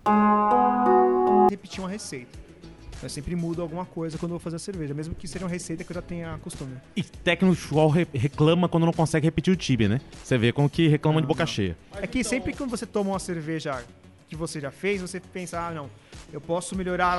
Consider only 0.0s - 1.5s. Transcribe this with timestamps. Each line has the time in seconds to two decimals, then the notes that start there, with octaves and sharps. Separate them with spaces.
0.06 G#3
0.51 B3
0.86 F#4
1.27 G#3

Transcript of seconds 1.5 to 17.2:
repeti uma receita. Eu sempre mudo alguma coisa quando eu vou fazer a cerveja, mesmo que seja uma receita que eu já tenha costume. E técnico futebol re- reclama quando não consegue repetir o time, né? Você vê como que reclama de boca cheia. É que sempre que você toma uma cerveja que você já fez, você pensa, ah, não, eu posso melhorar